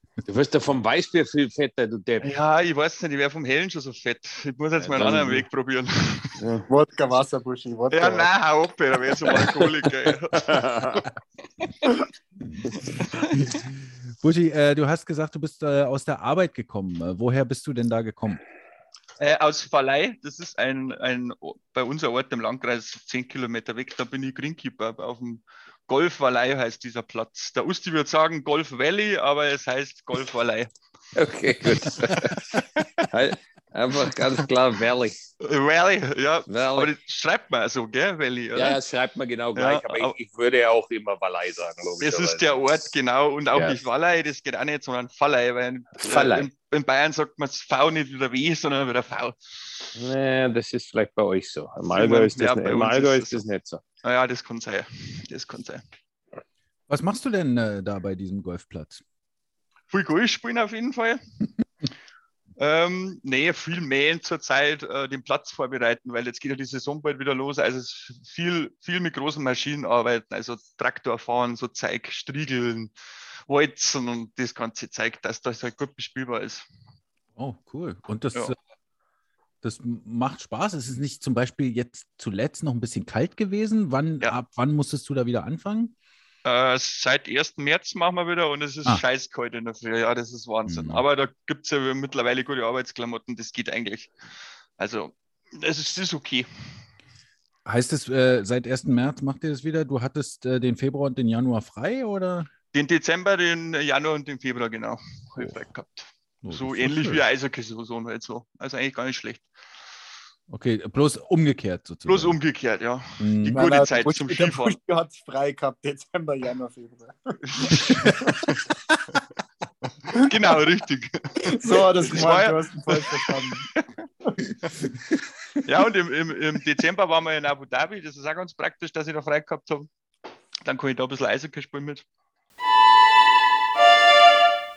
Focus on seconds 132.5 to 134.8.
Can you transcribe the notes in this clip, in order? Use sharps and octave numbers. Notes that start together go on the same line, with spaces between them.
A5 B5
D5 F5